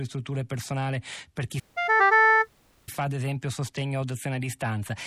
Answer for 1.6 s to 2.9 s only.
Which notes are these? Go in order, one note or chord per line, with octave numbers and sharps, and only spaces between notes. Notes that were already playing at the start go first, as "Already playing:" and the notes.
F5
A4
G4
A4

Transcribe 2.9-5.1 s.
fa ad esempio sostegno o adozione a distanza,